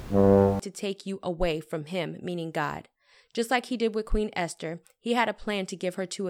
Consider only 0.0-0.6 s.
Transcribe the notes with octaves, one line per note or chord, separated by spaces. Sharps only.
G2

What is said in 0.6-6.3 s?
to take you away from him, meaning God. Just like he did with Queen Esther, he had a plan to give her to